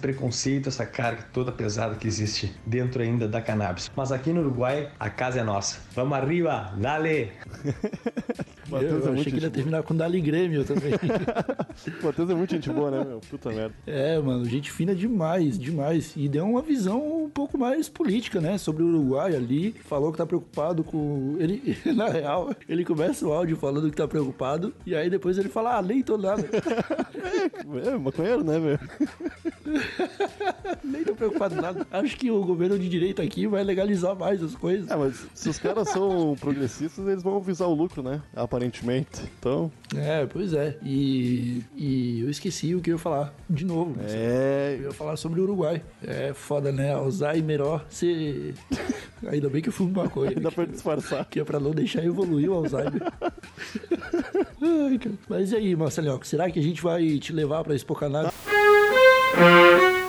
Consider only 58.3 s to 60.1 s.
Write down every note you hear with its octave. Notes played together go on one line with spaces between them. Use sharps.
G#4
C5
F3
F#4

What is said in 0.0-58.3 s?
preconceito, essa carga toda pesada que existe dentro ainda da cannabis. Mas aqui no Uruguai, a casa é nossa. Vamos arriba, dale! Matheus eu é achei que ele ia terminar com Dali Grêmio também. Matheus é muito gente boa, né, meu? Puta merda. É, mano, gente fina demais, demais. E deu uma visão um pouco mais política, né? Sobre o Uruguai ali. Falou que tá preocupado com. Ele, na real, ele começa o áudio falando que tá preocupado. E aí depois ele fala, ah, nem tô nada. é, maconheiro, né, meu? nem tô preocupado nada. Acho que o governo de direita aqui vai legalizar mais as coisas. É, mas se os caras são progressistas, eles vão visar o lucro, né? aparentemente. Então. É, pois é. E, e eu esqueci o que eu ia falar de novo. É. Eu ia falar sobre o Uruguai. É foda, né? Alzheimer, ó. Você. Ainda bem que eu fumo maconha. Dá pra disfarçar. Que é pra não deixar evoluir o Alzheimer. Ai, Mas e aí, Marcelinho, será que a gente vai te levar pra Expo Cannabis